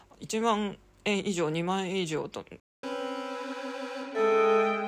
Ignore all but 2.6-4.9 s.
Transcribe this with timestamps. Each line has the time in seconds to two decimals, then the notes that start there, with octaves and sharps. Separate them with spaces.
2.83 C4 C#4 B4
4.15 G#3 A4 E5 G5 D#6